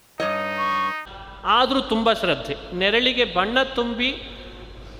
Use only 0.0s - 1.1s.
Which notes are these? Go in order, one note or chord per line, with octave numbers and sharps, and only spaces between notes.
G2 D#4 C#5 D#5
C#6